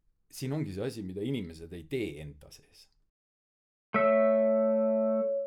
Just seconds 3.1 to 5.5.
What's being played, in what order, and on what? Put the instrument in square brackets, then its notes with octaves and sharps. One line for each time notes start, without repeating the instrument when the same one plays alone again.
[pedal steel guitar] A3 E5 [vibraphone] C#5